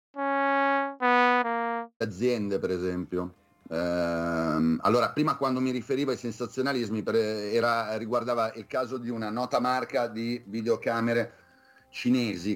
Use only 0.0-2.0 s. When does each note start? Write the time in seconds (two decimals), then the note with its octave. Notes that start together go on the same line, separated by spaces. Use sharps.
0.17 C#4
1.02 B3
1.44 A#3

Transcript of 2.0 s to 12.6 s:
aziende, per esempio. Ehm, allora, prima quando mi riferivo ai sensazionalismi, per- era- riguardava il caso di una nota marca di videocamere cinesi